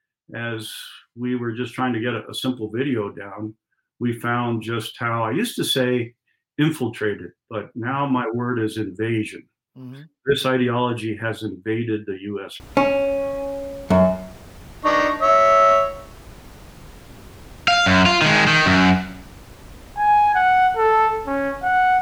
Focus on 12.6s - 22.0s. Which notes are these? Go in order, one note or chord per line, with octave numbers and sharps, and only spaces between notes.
C#4
F#2
D4 D#4 C#6
C#5 E5
F5
F#2
F4
D#3 G#3
D#3
F#2
G#5
F#5
A4
C#4
F#5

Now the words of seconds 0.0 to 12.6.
as we were just trying to get a, a simple video down, we found just how I used to say infiltrated, but now my word is invasion. Mm-hmm. This ideology has invaded the U.S.